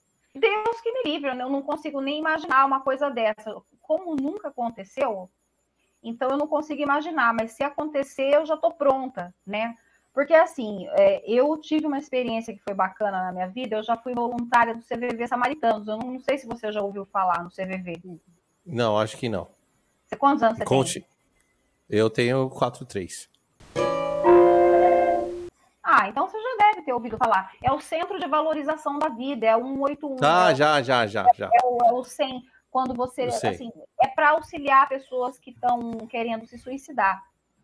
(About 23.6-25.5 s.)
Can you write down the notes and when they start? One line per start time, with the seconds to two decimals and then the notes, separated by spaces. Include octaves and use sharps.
23.76 E3 C#4 D5
24.24 E2 F4 C5 F5 A#5 C6